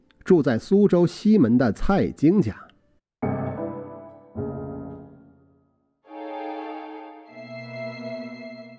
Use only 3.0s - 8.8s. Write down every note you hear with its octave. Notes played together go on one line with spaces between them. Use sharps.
G#1 G2 C3 A3 C#7
D4 E4 B4
F1 A#1 C#3
D#4 G#4 A4 C#5 F5 G5
B2 A#3 E5 C7